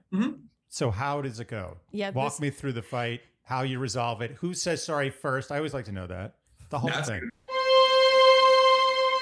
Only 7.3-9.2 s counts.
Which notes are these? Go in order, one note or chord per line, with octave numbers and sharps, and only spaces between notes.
C5 C6